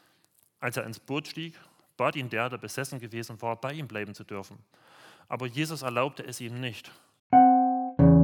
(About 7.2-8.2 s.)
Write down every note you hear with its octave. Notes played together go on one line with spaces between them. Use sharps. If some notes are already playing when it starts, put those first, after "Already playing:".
C4 F#5
E2 C#3